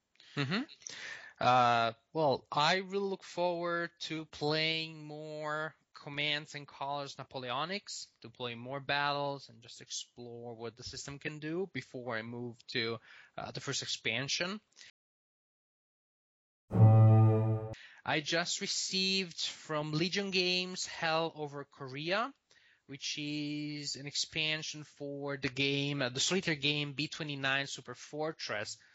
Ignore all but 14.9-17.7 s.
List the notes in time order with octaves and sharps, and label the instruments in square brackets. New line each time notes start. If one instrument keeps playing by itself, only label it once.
[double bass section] A2